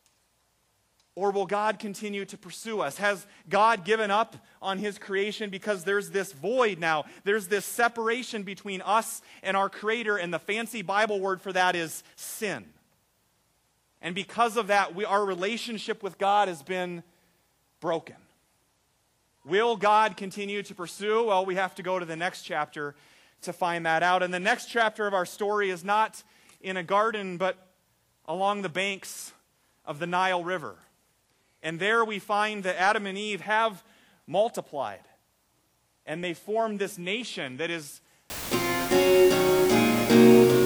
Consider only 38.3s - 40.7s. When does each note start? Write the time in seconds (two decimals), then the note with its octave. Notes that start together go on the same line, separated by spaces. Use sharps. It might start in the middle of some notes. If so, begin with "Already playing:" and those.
38.51 F3 C4 F4
38.91 F#3 C#4 F#4
39.30 D#3 F#3 C#4
39.69 A#2 F3 G#3 D#4 G#4
40.10 C3 F#3 A#3 D#4
40.50 C3 F#3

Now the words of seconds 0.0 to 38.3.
Or will God continue to pursue us? Has God given up on his creation because there's this void now? There's this separation between us and our Creator, and the fancy Bible word for that is sin. And because of that, we, our relationship with God has been broken. Will God continue to pursue? Well, we have to go to the next chapter to find that out. And the next chapter of our story is not in a garden, but along the banks of the Nile River. And there we find that Adam and Eve have multiplied. And they form this nation that is,